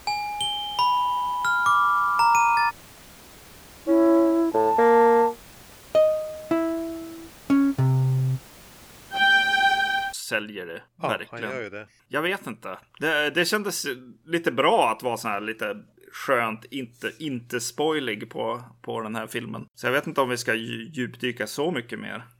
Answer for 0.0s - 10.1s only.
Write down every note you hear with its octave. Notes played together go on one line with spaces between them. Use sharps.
G#5
G7
B5
F6
D6
A#5
D#7
A6
C#4 E4
A2 A5
A#3
D#5
E4
C#4
C3
G5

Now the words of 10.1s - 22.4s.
säljer det ja han verkligen. gör ju det. Jag vet inte. Det, det kändes lite bra att vara så här lite skönt, inte, inte spoilig på, på den här filmen. Så jag vet inte om vi ska dju- djupdyka så mycket mer.